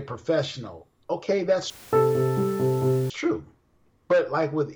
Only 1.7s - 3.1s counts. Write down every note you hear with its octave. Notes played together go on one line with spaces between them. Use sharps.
C3 A4
C3
G3
C3
C3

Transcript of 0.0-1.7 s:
professional. Okay, that's